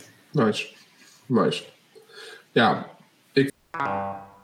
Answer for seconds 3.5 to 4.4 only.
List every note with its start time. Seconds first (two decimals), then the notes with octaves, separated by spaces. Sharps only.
3.74 E3
3.80 C#3
3.85 G2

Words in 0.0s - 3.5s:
Nice. Nice. Ja, ik